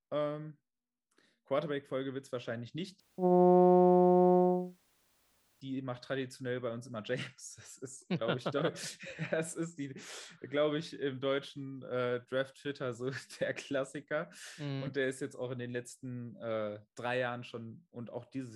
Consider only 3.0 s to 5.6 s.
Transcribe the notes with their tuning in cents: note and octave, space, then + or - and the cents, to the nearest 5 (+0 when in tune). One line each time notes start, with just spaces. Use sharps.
F#3 -45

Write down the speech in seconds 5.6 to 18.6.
Die macht traditionell bei uns immer James. Das ist, glaube ich, das ist die, glaube ich, im deutschen äh, Draft-Twitter so der Klassiker. Mhm. Und der ist jetzt auch in den letzten äh, drei Jahren schon und auch dieses